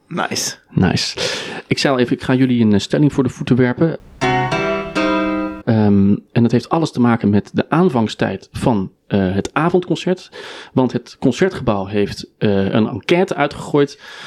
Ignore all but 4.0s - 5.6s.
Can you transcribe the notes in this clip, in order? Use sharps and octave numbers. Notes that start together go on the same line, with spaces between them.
C3 G#3 F#4
E3 G3 E4
G3 D#4 E4 C5